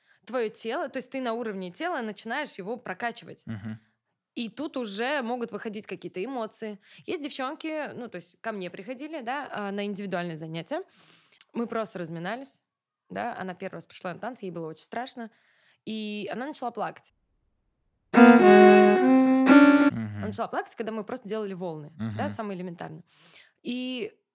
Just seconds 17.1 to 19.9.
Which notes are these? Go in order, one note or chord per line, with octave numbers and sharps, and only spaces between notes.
A#3 B3
G#3 F#4
C4
C#4 D4